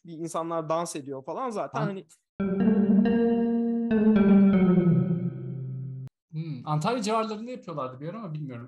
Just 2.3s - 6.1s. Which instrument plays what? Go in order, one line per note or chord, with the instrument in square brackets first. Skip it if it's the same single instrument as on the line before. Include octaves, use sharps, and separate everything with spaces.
[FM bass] G3
F#3
G3
A#3
A3
G3
A#3
A#3
A3
G#3
A3
G3
G3
F#3
F3
E3
C3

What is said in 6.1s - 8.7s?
Hmm, Antalya civarlarında yapıyorlardı bir yer ama bilmiyorum.